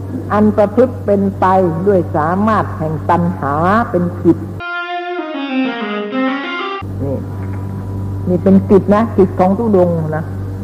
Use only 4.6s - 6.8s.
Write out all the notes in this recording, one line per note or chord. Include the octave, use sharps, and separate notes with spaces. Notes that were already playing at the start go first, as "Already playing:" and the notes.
Already playing: F4
D#4
C#4
C4
A#3
G#3
C4
C#4
F4
G4